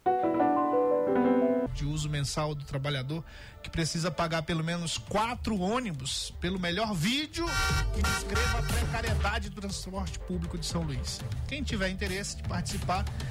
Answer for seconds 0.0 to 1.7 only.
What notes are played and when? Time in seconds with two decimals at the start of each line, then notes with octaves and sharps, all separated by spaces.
0.06 F#4 B4
0.23 E4 D5
0.34 E4
0.40 D4 F#5
0.56 C6
0.73 B4
0.91 D5
1.07 C4 G4
1.15 B3
1.24 C4 B4
1.41 E5